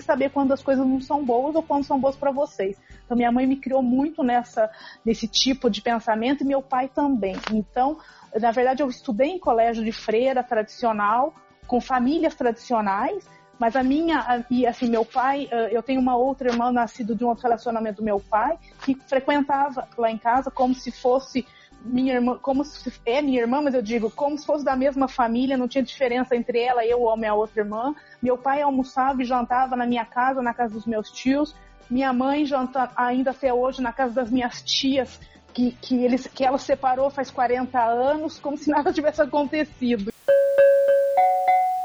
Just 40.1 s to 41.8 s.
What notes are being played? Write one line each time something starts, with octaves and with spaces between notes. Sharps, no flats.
C#5
C#5
C#5
F#5
F#5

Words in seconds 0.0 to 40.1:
que saber quando as coisas não são boas ou quando são boas para vocês. Então, minha mãe me criou muito nessa, nesse tipo de pensamento e meu pai também. Então, na verdade, eu estudei em colégio de freira tradicional, com famílias tradicionais, mas a minha, e assim, meu pai, eu tenho uma outra irmã nascida de um outro relacionamento do meu pai, que frequentava lá em casa como se fosse minha irmã, como se é minha irmã, mas eu digo, como se fosse da mesma família, não tinha diferença entre ela, eu ou a minha outra irmã. Meu pai almoçava e jantava na minha casa, na casa dos meus tios. Minha mãe janta ainda até hoje na casa das minhas tias, que, que, eles, que ela separou faz 40 anos, como se nada tivesse acontecido.